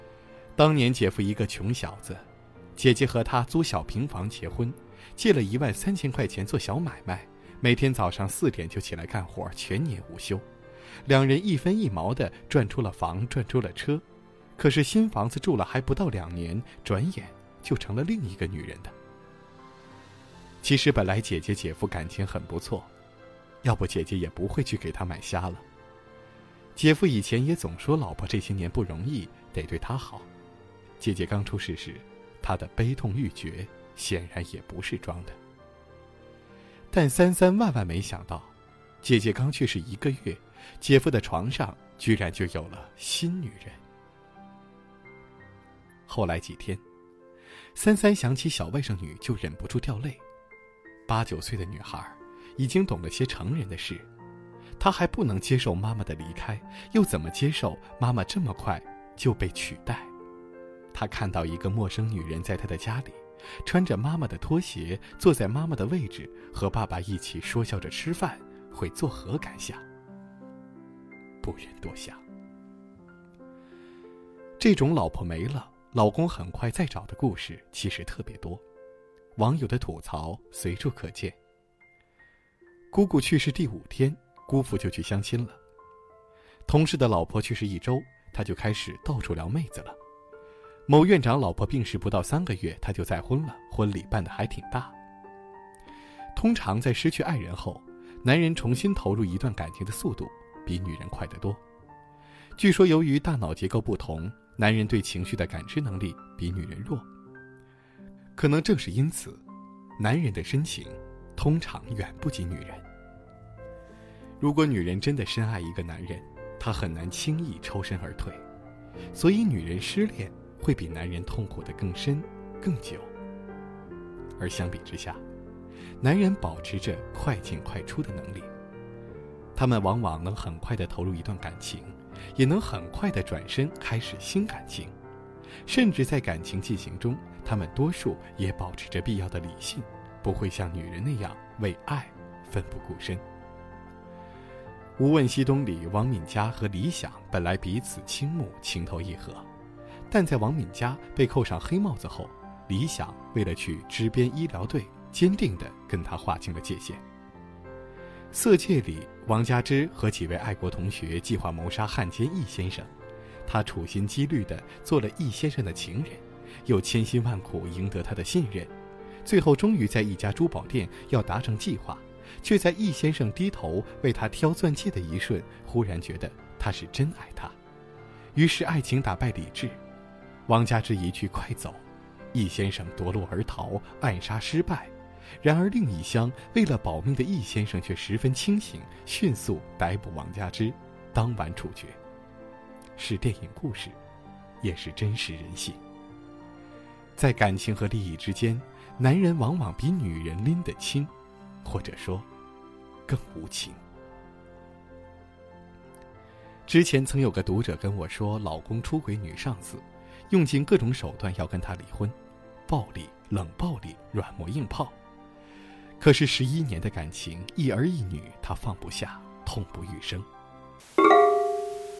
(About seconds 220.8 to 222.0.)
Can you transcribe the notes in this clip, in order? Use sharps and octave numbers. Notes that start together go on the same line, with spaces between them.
G4
G#4
F5